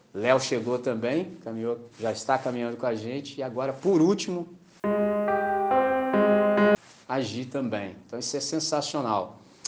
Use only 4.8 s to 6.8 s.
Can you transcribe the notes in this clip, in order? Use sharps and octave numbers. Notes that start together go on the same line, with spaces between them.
G#3
G4
C4
G#3
G#3